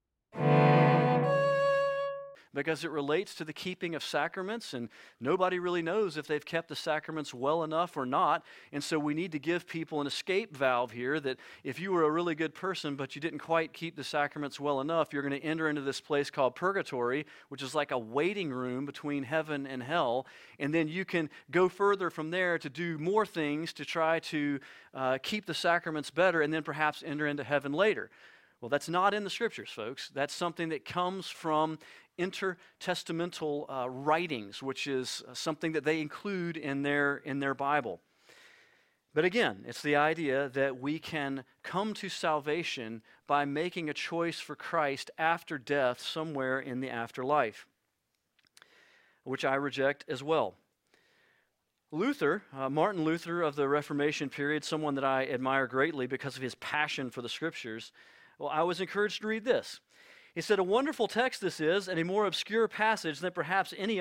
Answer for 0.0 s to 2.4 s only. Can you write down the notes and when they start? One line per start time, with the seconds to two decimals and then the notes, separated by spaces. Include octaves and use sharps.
0.37 D3 E3 F3 A3 B3
1.25 C#5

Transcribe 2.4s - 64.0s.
because it relates to the keeping of sacraments and nobody really knows if they've kept the sacraments well enough or not and so we need to give people an escape valve here that if you were a really good person but you didn't quite keep the sacraments well enough you're going to enter into this place called purgatory which is like a waiting room between heaven and hell and then you can go further from there to do more things to try to uh, keep the sacraments better and then perhaps perhaps enter into heaven later. Well, that's not in the scriptures, folks. That's something that comes from intertestamental uh, writings, which is uh, something that they include in their, in their Bible. But again, it's the idea that we can come to salvation by making a choice for Christ after death somewhere in the afterlife, which I reject as well. Luther, uh, Martin Luther of the Reformation period, someone that I admire greatly because of his passion for the scriptures, well, I was encouraged to read this. He said, A wonderful text this is, and a more obscure passage than perhaps any